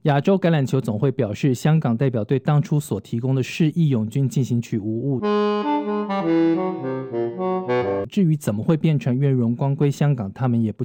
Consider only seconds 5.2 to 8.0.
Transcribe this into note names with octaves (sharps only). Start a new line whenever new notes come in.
G#3
D4
G#3
G3
E3
F#3
C3
A#2
F#3
B2
G2